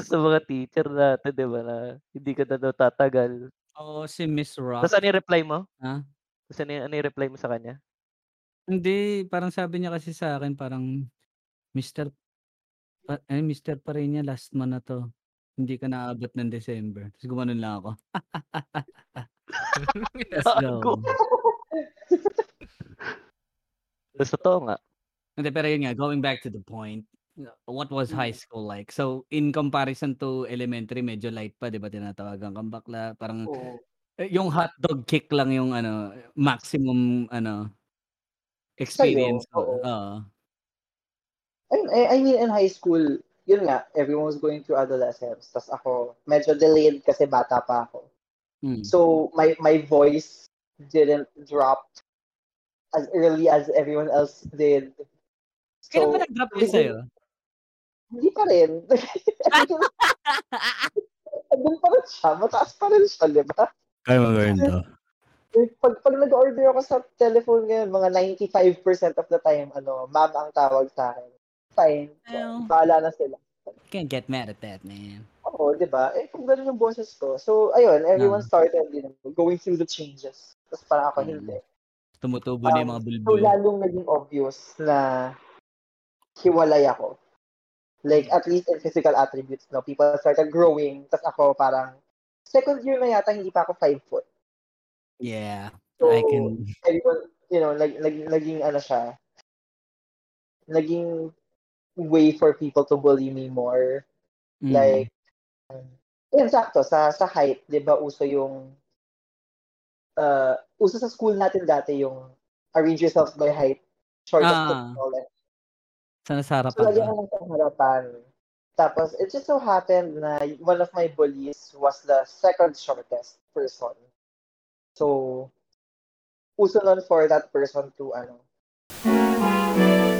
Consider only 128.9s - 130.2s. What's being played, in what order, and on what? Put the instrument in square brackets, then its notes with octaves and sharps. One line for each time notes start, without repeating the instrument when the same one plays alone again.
[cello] A3 [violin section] A#3 C#4 F#4
[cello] G3 [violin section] F4 G#4 B4
[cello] F#3 [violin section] B3 E4 A4 D5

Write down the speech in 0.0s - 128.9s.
sa mga teacher natin, di ba, na hindi ka na daw tatagal. Oh, si Miss Rock. Tapos ano reply mo? Ha? Tapos ano, ano reply mo sa kanya? Hindi, parang sabi niya kasi sa akin, parang, Mr. Pa, eh, Mr. pa rin niya, last man na to. Hindi ka naabot ng December. Tapos gumanon lang ako. Let's go. Tapos totoo nga. Hindi, pero yun nga, going back to the point, what was high school like? So, in comparison to elementary, medyo light pa, di ba? Tinatawagan kang bakla. Parang, Oo. eh, yung hotdog kick lang yung, ano, maximum, ano, experience Sa'yo, ko. I, I, I mean, in high school, yun nga, everyone was going through adolescence. Tapos ako, medyo delayed kasi bata pa ako. Mm. So, my my voice didn't drop as early as everyone else did. Kailan So, ba nag-drop yun sa'yo? hindi pa rin. Doon pa rin siya. Mataas pa rin siya, di ba? Kaya maganda. Pag, pag nag-order ako sa telephone ngayon, mga 95% of the time, ano, ma'am ang tawag sa akin. Fine. Well. Bahala na sila. Can't get mad at that, man. Oo, di ba? Eh, kung ganun yung boses ko. So, ayun, everyone Ah. started you know, going through the changes. Tapos parang ako, Mm. hindi. Tumutubo na yung mga Um, bulbul. So, lalong naging obvious na hiwalay ako. Like, at least in physical attributes, no? People started growing. Tapos ako parang, second year na yata, hindi pa ako five foot. Yeah, So, I can. everyone, you know, nag, nag, naging ano siya, naging way for people to bully me more. Mm. Like, um, yun, sakto, sa, sa height, di ba, uso yung, uh, uso sa school natin dati yung arrange yourself by height, shortest Ah. to tallest. Sana sa So, harapan lagi ka. ako nasa harapan. Tapos, it just so happened na one of my bullies was the second shortest person. So, uso nun for that person to, ano,